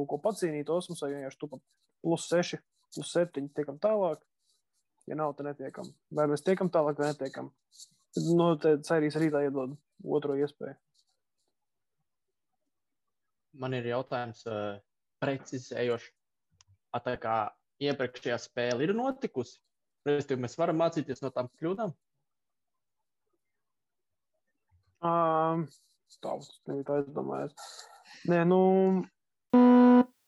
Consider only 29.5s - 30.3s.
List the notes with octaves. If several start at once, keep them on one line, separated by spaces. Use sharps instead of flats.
B3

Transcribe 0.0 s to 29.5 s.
kaut ko pacīnītos. Mums vajag vienkārši tu pa plus 6, plus 7 tiekam tālāk. Ja nav, tad netiekam. Vai mēs tiekam tālāk vai netiekam? No cerīs rītā iedod otro iespēju. Man ir jautājums uh, precizējošs. A, Tā kā iepriekšējā spēle ir notikusi, Respektīvi, mēs varam mācīties no tām kļūdām. Um, tā tas nebija tā, es domāju. Nē, nu,